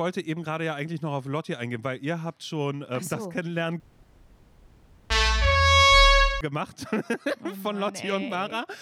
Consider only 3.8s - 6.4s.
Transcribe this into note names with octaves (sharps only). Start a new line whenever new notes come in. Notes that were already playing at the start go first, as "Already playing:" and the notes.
A#1 A3
E2 C#5
D#1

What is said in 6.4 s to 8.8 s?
gemacht von Mann, Lotti und. Mara.